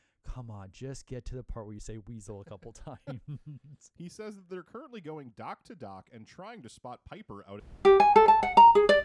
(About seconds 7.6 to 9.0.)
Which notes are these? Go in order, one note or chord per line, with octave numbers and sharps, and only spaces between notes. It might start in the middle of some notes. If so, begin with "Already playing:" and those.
G4
G#5
A4
A5
F#5
A#5
G#4
D5